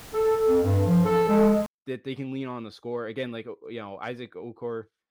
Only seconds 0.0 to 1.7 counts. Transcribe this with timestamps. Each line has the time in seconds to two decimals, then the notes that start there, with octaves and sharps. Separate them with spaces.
0.13 A4
0.47 F2
0.64 G2
0.87 F3
1.06 A4
1.29 G#3